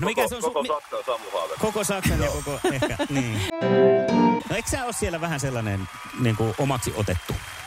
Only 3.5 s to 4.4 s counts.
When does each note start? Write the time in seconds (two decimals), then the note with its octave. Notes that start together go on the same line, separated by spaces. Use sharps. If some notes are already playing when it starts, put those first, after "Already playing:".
Already playing: E4
3.61 B2 G3 C4
4.08 A#2 F3 A#3 D4 A#4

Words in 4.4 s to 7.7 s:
No eikö sä ole siellä vähän sellainen niin kuin omaksi otettu?